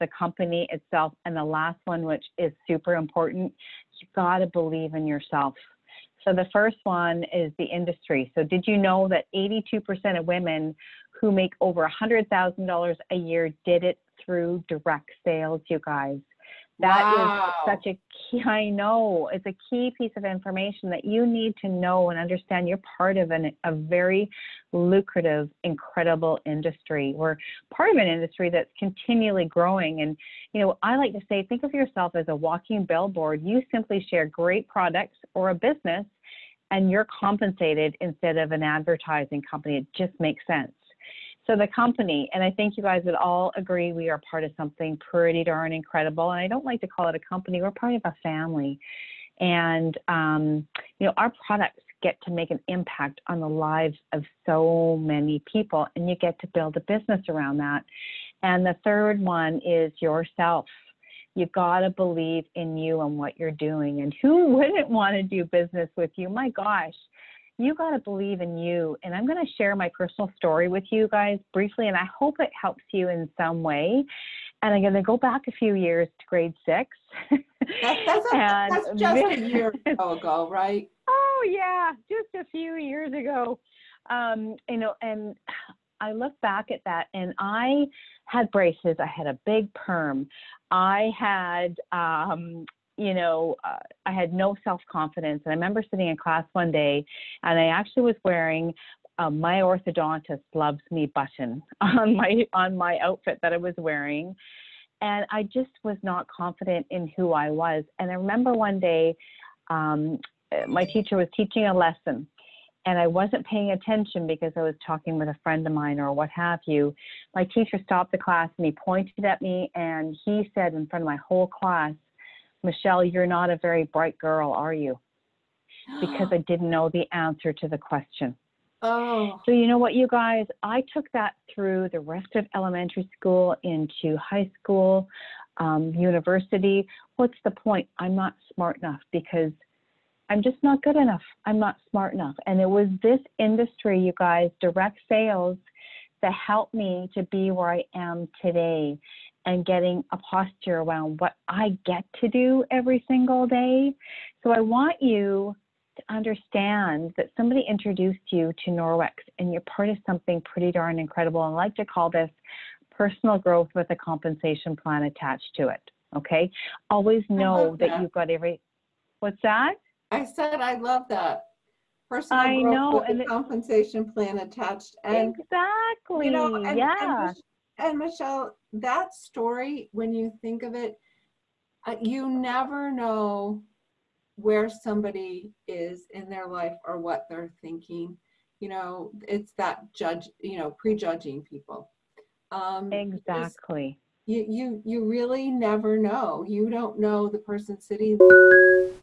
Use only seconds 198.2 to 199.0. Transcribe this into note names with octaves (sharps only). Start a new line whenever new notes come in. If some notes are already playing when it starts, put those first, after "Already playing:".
Already playing: F#4 C#5
F#6
G#6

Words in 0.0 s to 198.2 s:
the company itself. And the last one, which is super important, you got to believe in yourself. So the first one is the industry. So did you know that 82% of women who make over $100,000 a year did it through direct sales, you guys? That wow. is such a key, I know, it's a key piece of information that you need to know and understand. You're part of an, a very lucrative, incredible industry. We're part of an industry that's continually growing. And, you know, I like to say, think of yourself as a walking billboard. You simply share great products or a business and you're compensated instead of an advertising company. It just makes sense. So the company, and I think you guys would all agree we are part of something pretty darn incredible. And I don't like to call it a company, we're part of a family. And, um, you know, our products get to make an impact on the lives of so many people, and you get to build a business around that. And the third one is yourself. You've got to believe in you and what you're doing. And who wouldn't want to do business with you? My gosh, you got to believe in you. And I'm going to share my personal story with you guys briefly, and I hope it helps you in some way. And I'm going to go back a few years to grade six. That's, that's, a, that's just a year ago, right? Oh, yeah, just a few years ago. Um, you know, and I look back at that and I had braces. I had a big perm. I had um, you know, uh, I had no self confidence. And I remember sitting in class one day, and I actually was wearing uh, my orthodontist loves me button on my on my outfit that I was wearing, and I just was not confident in who I was. And I remember one day, um, my teacher was teaching a lesson. And I wasn't paying attention because I was talking with a friend of mine or what have you. My teacher stopped the class and he pointed at me and he said in front of my whole class, Michelle, you're not a very bright girl, are you? Because I didn't know the answer to the question. Oh. So, you know what, you guys, I took that through the rest of elementary school into high school, um, university. What's the point? I'm not smart enough because I'm just not good enough. I'm not smart enough. And it was this industry, you guys, direct sales, that helped me to be where I am today and getting a posture around what I get to do every single day. So I want you to understand that somebody introduced you to Norwex and you're part of something pretty darn incredible. And I like to call this personal growth with a compensation plan attached to it. Okay. Always know that. that you've got every, what's that? I said I love that. Personal I growth know, with and a compensation plan attached. And exactly. you know, and, and yeah. Mich- and Michelle, that story, when you think of it, uh, you never know where somebody is in their life or what they're thinking. You know, it's that judge, you know, prejudging people. Um, exactly. You, you, you really never know. You don't know the person sitting